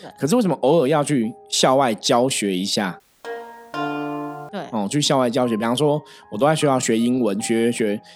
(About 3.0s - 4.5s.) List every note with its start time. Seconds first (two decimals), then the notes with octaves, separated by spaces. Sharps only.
3.25 A#3
3.74 D3 F4